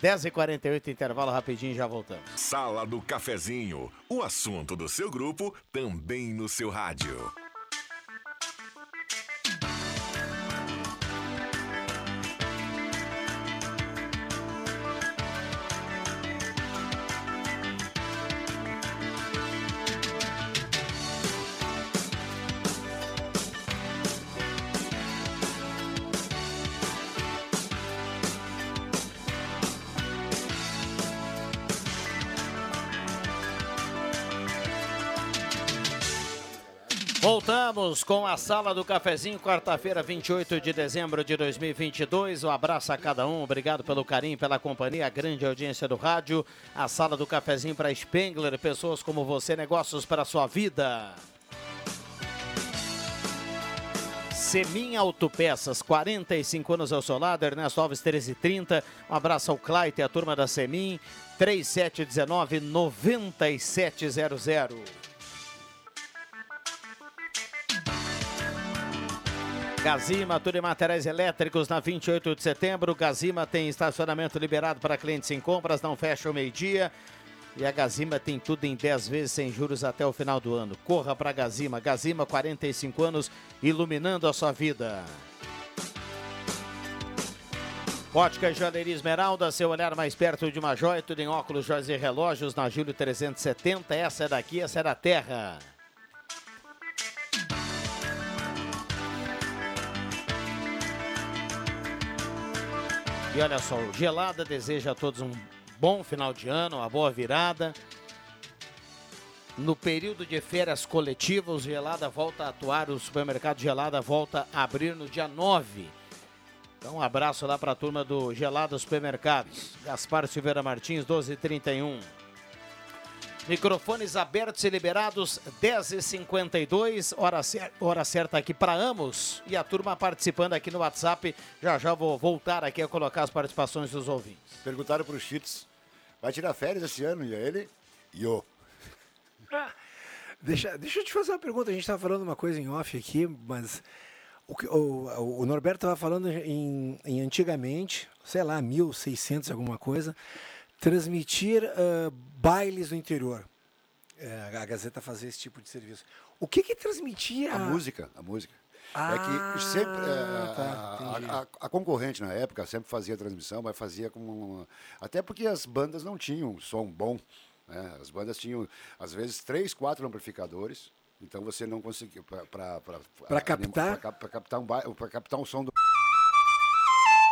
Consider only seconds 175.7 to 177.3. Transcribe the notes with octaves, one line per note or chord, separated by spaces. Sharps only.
E6
D6
E6
D6
D6
D6
E6
C6
A5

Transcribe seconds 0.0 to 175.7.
10h48, intervalo rapidinho já voltamos. Sala do Cafezinho. O assunto do seu grupo também no seu rádio. Voltamos com a Sala do Cafezinho, quarta-feira, 28 de dezembro de 2022. Um abraço a cada um, obrigado pelo carinho, pela companhia, a grande audiência do rádio. A Sala do Cafezinho para Spengler, pessoas como você, negócios para sua vida. Semin Autopeças, 45 anos ao seu lado, Ernesto Alves 1330. Um abraço ao Claite e a turma da Semin, 3719 9700. Gazima, tudo em materiais elétricos na 28 de setembro. Gazima tem estacionamento liberado para clientes em compras, não fecha o meio-dia. E a Gazima tem tudo em 10 vezes sem juros até o final do ano. Corra para Gazima. Gazima, 45 anos, iluminando a sua vida. Ótica Joalheria Esmeralda, seu olhar mais perto de uma joia, tudo em óculos, joias e relógios na Júlio 370. Essa é daqui, essa é da terra. E olha só, o Gelada deseja a todos um bom final de ano, uma boa virada. No período de férias coletivas, Gelada volta a atuar, o supermercado Gelada volta a abrir no dia 9. Então, um abraço lá para a turma do Gelada Supermercados. Gaspar Silveira Martins, 1231. Microfones abertos e liberados, 10h52, hora, cer hora certa aqui para Amos. E a turma participando aqui no WhatsApp. Já já vou voltar aqui a colocar as participações dos ouvintes. Perguntaram para o Chits, vai tirar férias esse ano? E ele, yo. Deixa, deixa eu te fazer uma pergunta. A gente estava falando uma coisa em off aqui, mas o, o, o Norberto estava falando em, em antigamente, sei lá, 1600 alguma coisa transmitir uh, bailes no interior. É, a Gazeta fazia esse tipo de serviço. O que que transmitia? A música, a música. Ah, é que ah, sempre é, tá, a, a, a, concorrente na época sempre fazia transmissão, mas fazia com uma, até porque as bandas não tinham som bom. Né? As bandas tinham às vezes três, quatro amplificadores. Então você não conseguia para para captar para captar um para captar um som de